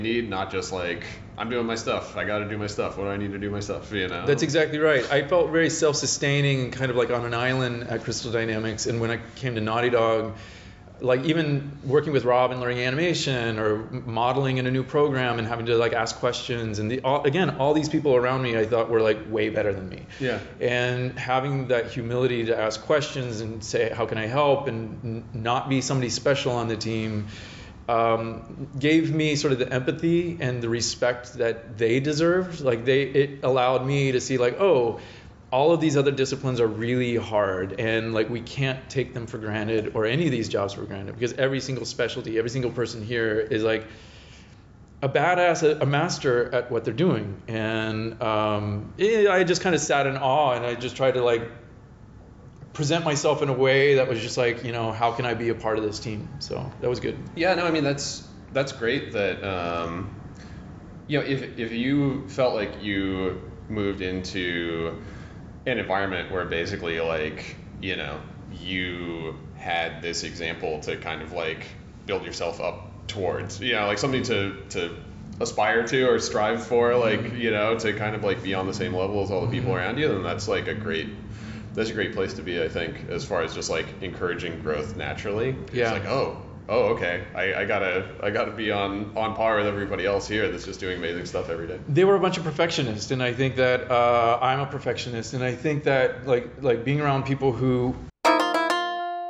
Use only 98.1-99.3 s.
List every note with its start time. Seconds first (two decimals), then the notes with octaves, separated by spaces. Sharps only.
98.25 F3 A#3 D#4 E4
98.40 F4
98.54 E4
98.70 F4